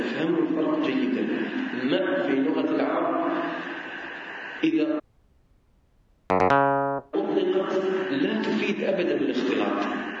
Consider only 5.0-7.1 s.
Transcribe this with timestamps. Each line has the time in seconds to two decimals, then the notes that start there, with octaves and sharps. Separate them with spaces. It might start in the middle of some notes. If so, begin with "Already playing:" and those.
6.30 F#2
6.40 F#2
6.50 C#3